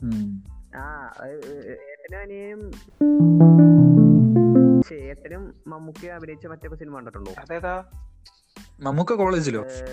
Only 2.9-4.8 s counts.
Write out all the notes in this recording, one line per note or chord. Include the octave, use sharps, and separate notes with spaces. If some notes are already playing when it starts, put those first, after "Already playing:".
D4
E3
E3
D4
C3
A3
B2
F4
C4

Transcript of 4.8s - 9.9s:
ഏട്ടനും മമ്മൂക്കി അഭിനയിച്ച മറ്റേ സിനിമ കണ്ടിട്ടുണ്ടോ അതേതാ? മമ്മൂക്ക കോളേജിലോ?